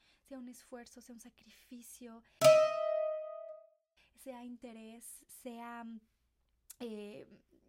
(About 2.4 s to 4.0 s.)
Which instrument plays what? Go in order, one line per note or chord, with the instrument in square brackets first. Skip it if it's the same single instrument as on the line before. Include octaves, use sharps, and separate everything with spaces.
[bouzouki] D#5 E5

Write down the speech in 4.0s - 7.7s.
sea interés, sea, eh,